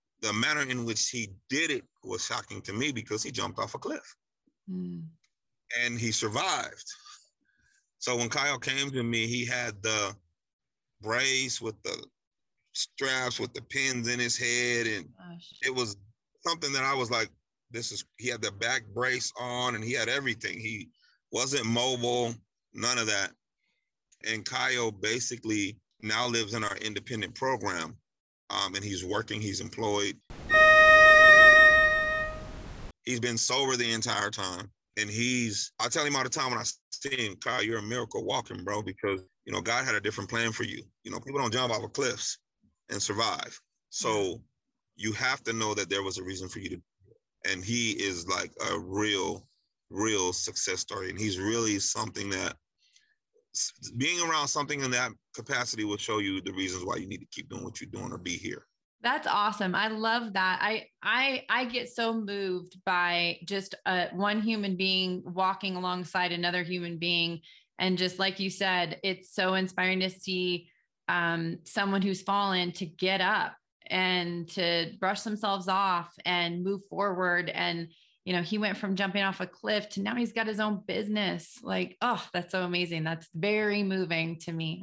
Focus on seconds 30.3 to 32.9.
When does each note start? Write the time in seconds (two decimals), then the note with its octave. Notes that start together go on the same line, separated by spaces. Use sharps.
30.51 D#5 A#6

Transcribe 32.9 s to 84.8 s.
He's been sober the entire time. And he's, I tell him all the time when I see him, Kyle, you're a miracle walking, bro, because, you know, God had a different plan for you. You know, people don't jump off of cliffs and survive. So you have to know that there was a reason for you to and he is like a real real success story and he's really something that being around something in that capacity will show you the reasons why you need to keep doing what you're doing or be here. That's awesome. I love that. I i i get so moved by just uh, one human being walking alongside another human being. And just like you said it's so inspiring to see um, someone who's fallen to get up and to brush themselves off and move forward. And you know he went from jumping off a cliff to now he's got his own business. Like oh that's so amazing. That's very moving to me.